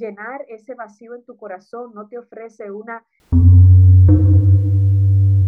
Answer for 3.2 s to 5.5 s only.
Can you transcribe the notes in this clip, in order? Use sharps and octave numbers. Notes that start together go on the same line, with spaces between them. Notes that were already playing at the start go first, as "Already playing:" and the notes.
F2
F#2
G#2
G2
F#2
G2